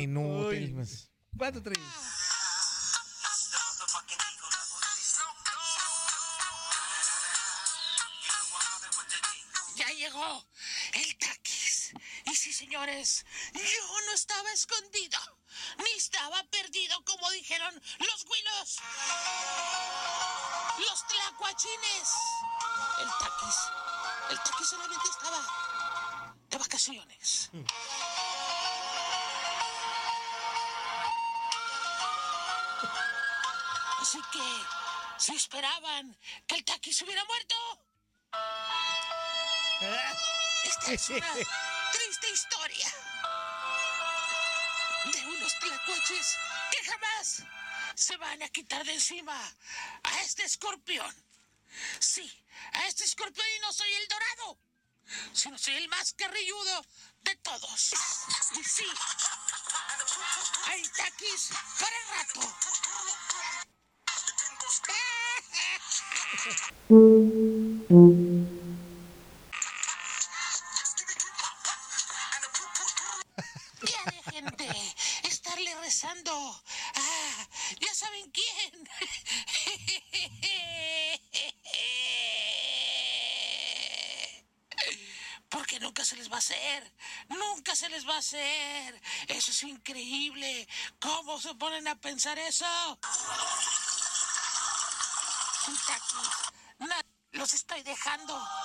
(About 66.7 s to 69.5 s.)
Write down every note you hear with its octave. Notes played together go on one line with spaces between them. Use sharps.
A3
F3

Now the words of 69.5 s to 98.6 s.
Ya dejen de estarle rezando. Ya saben quién. Porque nunca se les va a hacer. Nunca se les va a hacer. Eso es increíble. ¿Cómo se ponen a pensar eso? Los estoy dejando